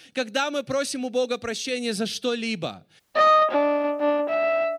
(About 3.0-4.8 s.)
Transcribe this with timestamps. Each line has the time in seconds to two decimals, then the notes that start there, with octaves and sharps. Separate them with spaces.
3.16 D#5
3.51 D4
4.00 D4
4.29 E5